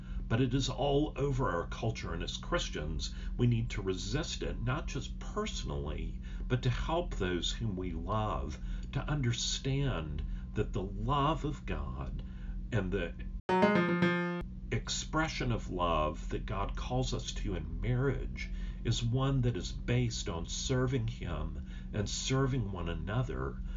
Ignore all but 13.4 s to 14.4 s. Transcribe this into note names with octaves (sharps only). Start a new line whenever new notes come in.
F#3
G#3
F3
F3
F3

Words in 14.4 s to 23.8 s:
expression of love that God calls us to in marriage is one that is based on serving Him and serving one another,